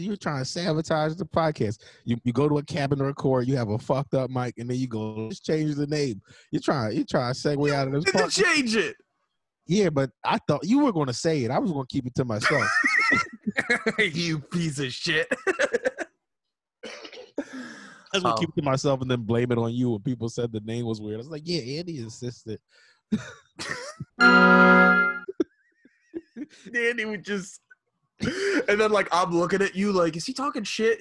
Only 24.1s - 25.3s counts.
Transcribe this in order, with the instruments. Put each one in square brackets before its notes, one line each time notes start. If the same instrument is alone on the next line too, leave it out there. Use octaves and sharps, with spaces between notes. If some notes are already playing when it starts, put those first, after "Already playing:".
[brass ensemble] F#3 [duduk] B3 [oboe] G#4 [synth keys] F6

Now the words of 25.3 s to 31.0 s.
Andy would just, and then like I'm looking at you like, is he talking shit?